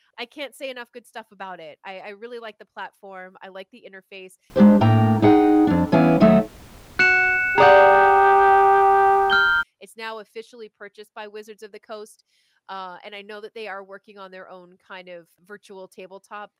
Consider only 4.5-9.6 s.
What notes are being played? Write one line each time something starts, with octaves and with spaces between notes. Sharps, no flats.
G#3 D4 G4 C5
A2 A3 A#3 G5 A#5
D#4 G#4 F#5 G5
F2 D4
E3 B3 C#4 E4 F5 G#5
D#2 F#3 A3 D#4 E5 F#5
F#4 F#6 C#7 E7
G4 G#4 D5 F#5 A#5 D#6 G6
F6 G6 G7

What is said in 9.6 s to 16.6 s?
It's now officially purchased by Wizards of the Coast, uh, and I know that they are working on their own kind of virtual tabletop